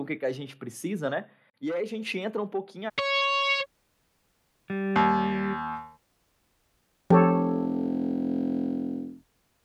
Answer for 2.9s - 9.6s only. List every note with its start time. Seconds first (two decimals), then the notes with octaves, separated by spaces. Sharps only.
2.99 C#5
4.70 G3
4.96 D#2
7.10 F1 F3 G4 A4 C#5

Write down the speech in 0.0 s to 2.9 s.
que a gente precisa, né? E aí a gente entra um pouquinho